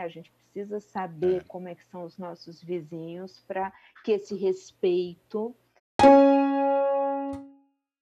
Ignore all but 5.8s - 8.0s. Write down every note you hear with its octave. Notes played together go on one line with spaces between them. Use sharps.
C#4 G#5